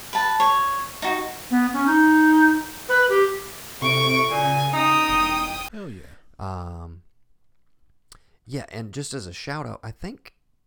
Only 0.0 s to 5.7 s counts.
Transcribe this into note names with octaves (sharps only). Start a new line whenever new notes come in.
B4 A5
C#5
D#4 F#4
B3
C#4
D#4
B4
G4
A2 C3 C#6 D7
A#2 C#3 G#5
D#4 G5 D#6
E1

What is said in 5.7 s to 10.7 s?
hell yeah. Um, yeah, and just as a shout out, I think